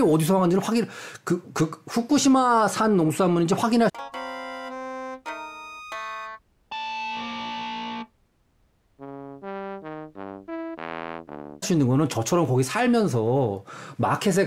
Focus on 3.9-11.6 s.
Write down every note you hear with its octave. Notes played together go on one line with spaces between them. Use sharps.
A#3 C#4
F#3 C4 F5 B5
C4
A3 D#4 A#4 D#6
A3
A#3 A5
C#3
G3
D#3
G2
E4
E2
D2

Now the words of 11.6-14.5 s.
수 있는 거는 저처럼 거기 살면서 마켓에